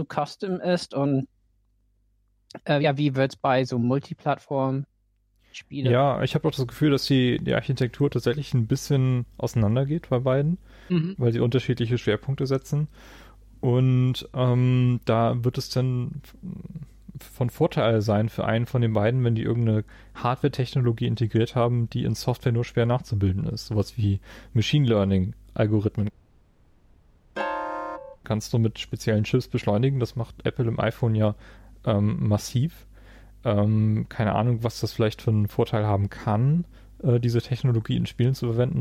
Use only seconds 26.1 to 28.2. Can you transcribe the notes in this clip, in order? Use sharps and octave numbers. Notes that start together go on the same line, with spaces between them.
D#4 F4 C5 C#5 A5